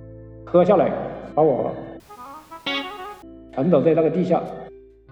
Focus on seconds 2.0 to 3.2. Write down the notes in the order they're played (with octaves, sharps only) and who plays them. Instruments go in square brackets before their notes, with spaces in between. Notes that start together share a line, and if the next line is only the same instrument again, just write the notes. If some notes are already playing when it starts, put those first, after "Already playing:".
[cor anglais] G#4
B3
C#4
D#4
E4
[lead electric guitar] C#4 [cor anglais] F#4
[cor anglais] G#4
F#4
G#4
F#4
G#4